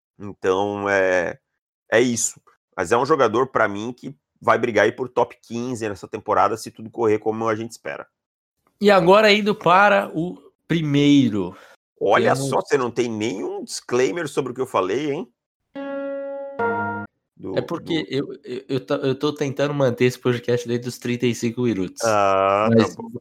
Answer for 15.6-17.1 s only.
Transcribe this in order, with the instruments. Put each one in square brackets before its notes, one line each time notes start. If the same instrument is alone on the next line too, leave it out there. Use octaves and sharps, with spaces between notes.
[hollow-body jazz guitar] C#4
[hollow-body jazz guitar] G#2 [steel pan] A#4 F5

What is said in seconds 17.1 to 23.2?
Do, é porque do... eu, eu, eu, tô, eu tô tentando manter esse podcast dentro dos 35 minutos. Ah, tá Mas tá